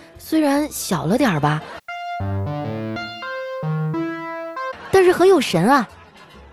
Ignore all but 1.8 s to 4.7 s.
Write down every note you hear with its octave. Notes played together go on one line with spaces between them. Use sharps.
F5
G2
D3
A2
F5
C5
D#3
E4
C5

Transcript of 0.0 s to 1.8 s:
虽然小了点儿吧，